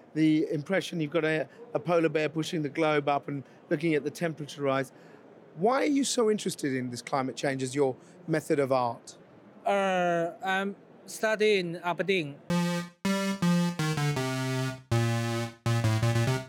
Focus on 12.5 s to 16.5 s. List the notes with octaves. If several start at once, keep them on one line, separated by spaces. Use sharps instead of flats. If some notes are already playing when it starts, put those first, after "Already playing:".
Already playing: F3
G3
F3
D#3
D3
C3
A#2
A#2
A2
A#2
A#2
C3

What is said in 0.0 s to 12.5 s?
the impression you've got a, a polar bear pushing the globe up and looking at the temperature rise. Why are you so interested in this climate change as your method of art? Uh, I'm studying Aberdeen